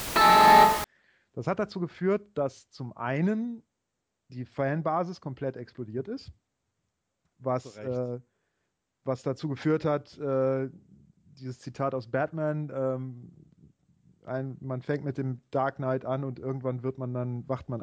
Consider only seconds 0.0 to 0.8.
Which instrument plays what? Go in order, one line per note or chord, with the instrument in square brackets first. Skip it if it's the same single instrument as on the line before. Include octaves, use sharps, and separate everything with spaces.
[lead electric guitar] G#3 A4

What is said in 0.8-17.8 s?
Das hat dazu geführt, dass zum einen die Fanbasis komplett explodiert ist, was, äh, was dazu geführt hat, äh, dieses Zitat aus Batman, ähm, ein, man fängt mit dem Dark Knight an und irgendwann wird man dann, wacht man